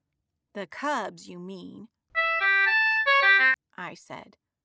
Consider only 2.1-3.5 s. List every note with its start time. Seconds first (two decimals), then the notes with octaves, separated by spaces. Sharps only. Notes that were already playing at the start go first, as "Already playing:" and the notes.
2.17 E5
2.41 G4
2.66 A5
3.07 C#5
3.23 G4
3.39 C4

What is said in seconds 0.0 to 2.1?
The cubs, you mean,